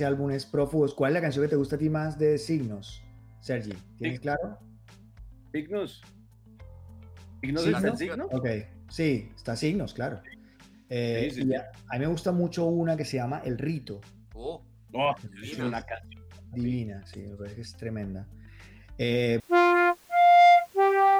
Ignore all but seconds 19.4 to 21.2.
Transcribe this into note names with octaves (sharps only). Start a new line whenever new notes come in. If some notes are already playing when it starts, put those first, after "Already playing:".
F4
F5
G4